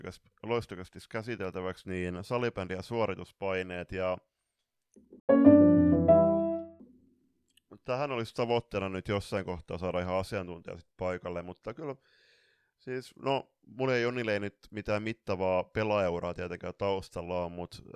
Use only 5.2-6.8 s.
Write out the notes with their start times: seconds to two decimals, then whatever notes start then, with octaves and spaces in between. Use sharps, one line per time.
5.29 A#3 C#4 C#5
5.45 G2 D4 D5
5.60 F3
5.76 F2
5.92 E3
6.08 G3 E4 E5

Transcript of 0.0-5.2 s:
loistokasti käsiteltäväksi, niin salibändi ja suorituspaineet, ja